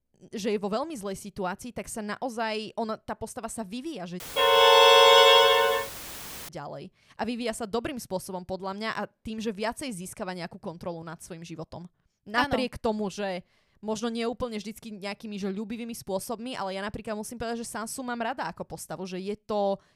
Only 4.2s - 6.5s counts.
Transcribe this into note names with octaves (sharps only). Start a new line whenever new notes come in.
A4 A#4 C5 C#5 F#5 A5